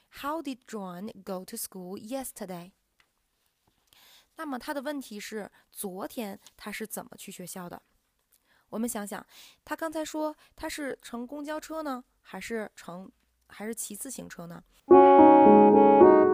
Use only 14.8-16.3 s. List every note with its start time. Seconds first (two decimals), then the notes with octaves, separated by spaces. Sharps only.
14.90 C#4 F#4
15.19 D#4
15.46 G#3
15.73 C#4 A4
16.00 D#4 F#4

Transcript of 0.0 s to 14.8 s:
How did John go to school yesterday? 那么他的问题是：昨天他是怎么去学校的？我们想想，他刚才说他是乘公交车呢，还是乘还是骑自行车呢？